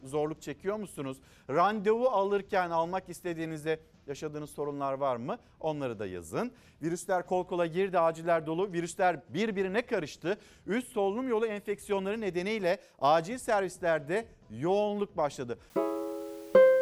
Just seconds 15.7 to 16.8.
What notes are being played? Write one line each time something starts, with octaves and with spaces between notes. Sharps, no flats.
E4 G#4 C#5
C5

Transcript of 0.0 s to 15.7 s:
zorluk çekiyor musunuz? Randevu alırken almak istediğinizde yaşadığınız sorunlar var mı? Onları da yazın. Virüsler kol kola girdi, aciller dolu. Virüsler birbirine karıştı. Üst solunum yolu enfeksiyonları nedeniyle acil servislerde yoğunluk başladı.